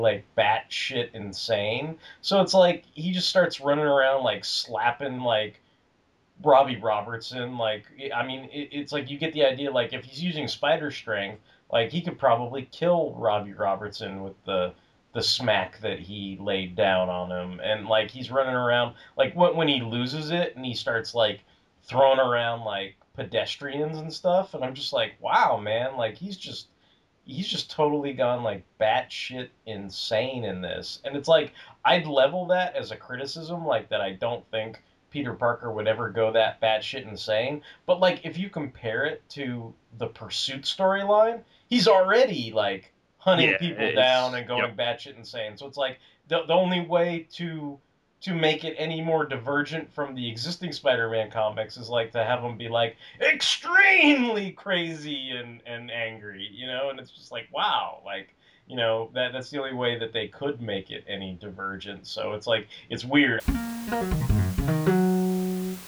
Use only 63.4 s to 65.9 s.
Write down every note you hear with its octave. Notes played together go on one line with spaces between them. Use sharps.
C#4
A#3
G#3
A#3
F#3
D#3
A#2
G#2
F#2
C#3
D#3
F#3